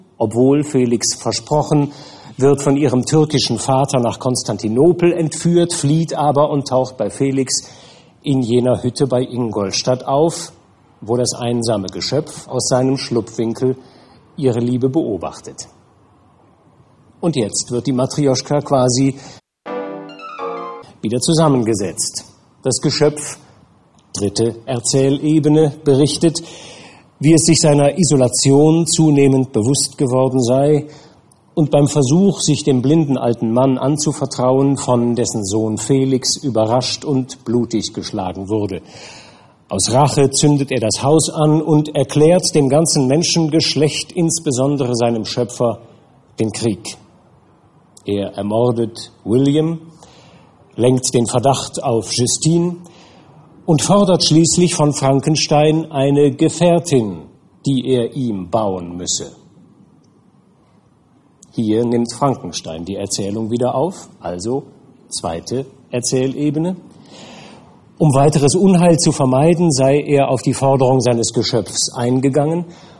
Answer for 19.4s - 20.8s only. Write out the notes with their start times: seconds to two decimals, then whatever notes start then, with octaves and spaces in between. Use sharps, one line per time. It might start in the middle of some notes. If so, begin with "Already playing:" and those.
19.66 E3 G3 B3 D4
20.09 F6
20.19 E6
20.29 D#6
20.38 F3 A#3 C#4 D6
20.57 C6